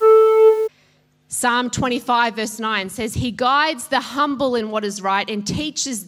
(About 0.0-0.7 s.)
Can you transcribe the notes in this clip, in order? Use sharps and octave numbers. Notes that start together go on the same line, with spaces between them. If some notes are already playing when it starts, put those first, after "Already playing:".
Already playing: A4